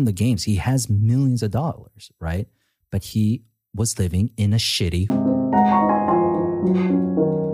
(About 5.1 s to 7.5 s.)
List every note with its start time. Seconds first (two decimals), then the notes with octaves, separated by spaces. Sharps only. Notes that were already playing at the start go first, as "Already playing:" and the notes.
Already playing: C3 G#3
5.25 C4
5.53 G#3 F#5 A#5
5.71 A#5 C#6
5.81 D#4
5.89 G#5 C6
6.08 F3 G#5 C6
6.34 F3
6.62 F#3
6.90 C#4
7.17 D#3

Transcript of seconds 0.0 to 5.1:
the games. He has millions of dollars right? But he was living in a shitty